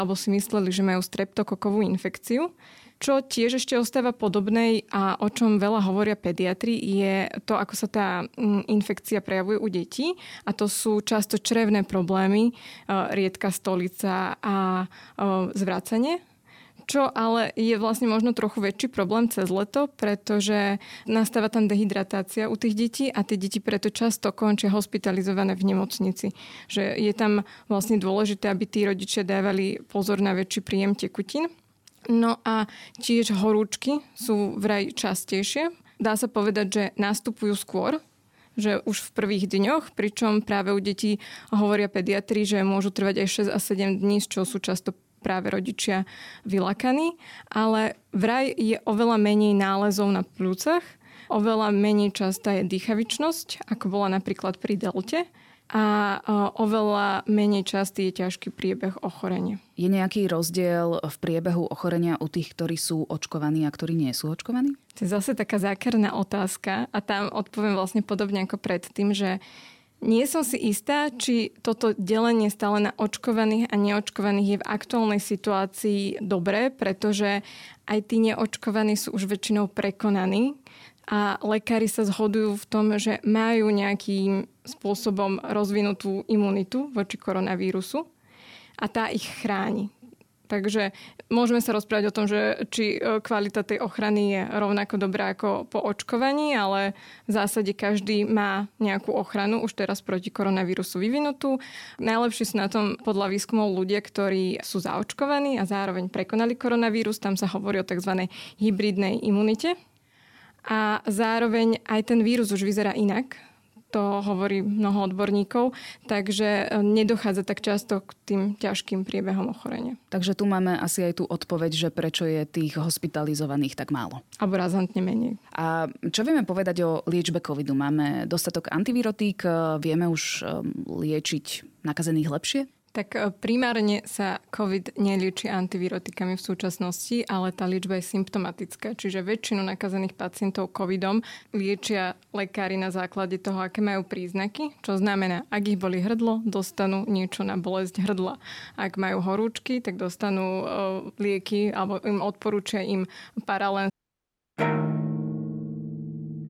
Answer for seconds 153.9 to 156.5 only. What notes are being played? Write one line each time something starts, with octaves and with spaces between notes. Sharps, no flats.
D#2 A2 D#3 A#4 E5 A#5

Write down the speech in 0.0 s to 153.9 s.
alebo si mysleli, že majú streptokokovú infekciu. Čo tiež ešte ostáva podobnej a o čom veľa hovoria pediatri, je to, ako sa tá mm, infekcia prejavuje u detí. A to sú často črevné problémy, e, riedka stolica a e, zvracanie čo ale je vlastne možno trochu väčší problém cez leto, pretože nastáva tam dehydratácia u tých detí a tie deti preto často končia hospitalizované v nemocnici. Že je tam vlastne dôležité, aby tí rodičia dávali pozor na väčší príjem tekutín. No a tiež horúčky sú vraj častejšie. Dá sa povedať, že nastupujú skôr, že už v prvých dňoch, pričom práve u detí hovoria pediatri, že môžu trvať aj 6 a 7 dní, čoho sú často práve rodičia vylakaní, ale vraj je oveľa menej nálezov na plúcach, oveľa menej častá je dýchavičnosť, ako bola napríklad pri delte a oveľa menej častý je ťažký priebeh ochorenia. Je nejaký rozdiel v priebehu ochorenia u tých, ktorí sú očkovaní a ktorí nie sú očkovaní? To je zase taká zákerná otázka a tam odpoviem vlastne podobne ako predtým, že Nie som si istá, či toto delenie stále na očkovaných a neočkovaných je v aktuálnej situácii dobré, pretože aj tí neočkovaní sú už väčšinou prekonaní a lekári sa zhodujú v tom, že majú nejakým spôsobom rozvinutú imunitu voči koronavírusu a tá ich chráni. Takže môžeme sa rozprávať o tom, že či e, kvalita tej ochrany je rovnako dobrá ako po očkovaní, ale v zásade každý má nejakú ochranu už teraz proti koronavírusu vyvinutú. Najlepšie sú na tom podľa výskumov ľudia, ktorí sú zaočkovaní a zároveň prekonali koronavírus. Tam sa hovorí o tzv. hybridnej imunite. A zároveň aj ten vírus už vyzerá inak to hovorí mnoho odborníkov, takže e, nedochádza tak často k tým ťažkým priebehom ochorenia. Takže tu máme asi aj tú odpoveď, že prečo je tých hospitalizovaných tak málo. Abo razantne menej. A čo vieme povedať o liečbe covidu? Máme dostatok antivirotík, vieme už e, liečiť nakazených lepšie? Tak e, primárne sa COVID nelieči antivirotikami v súčasnosti, ale tá liečba je symptomatická, čiže väčšinu nakazených pacientov COVIDom liečia lekári na základe toho, aké majú príznaky, čo znamená, ak ich boli hrdlo, dostanú niečo na bolesť hrdla. Ak majú horúčky, tak dostanú e, lieky alebo im odporúčia im paralén